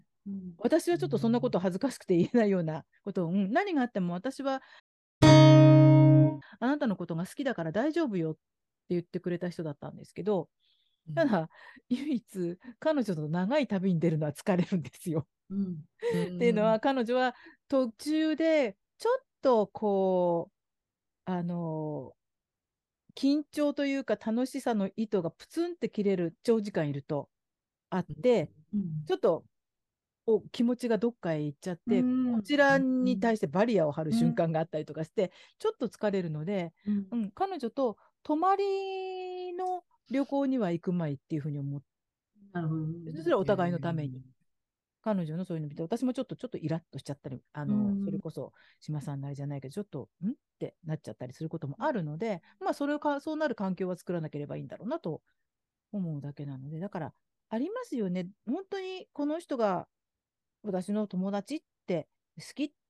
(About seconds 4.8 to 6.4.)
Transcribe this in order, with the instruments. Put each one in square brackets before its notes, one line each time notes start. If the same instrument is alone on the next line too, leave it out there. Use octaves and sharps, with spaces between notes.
[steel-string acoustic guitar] C#3 D#4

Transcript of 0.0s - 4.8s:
うん。私はちょっとそんなこと恥ずかしくて言えないような ことを、うん、何があっても私は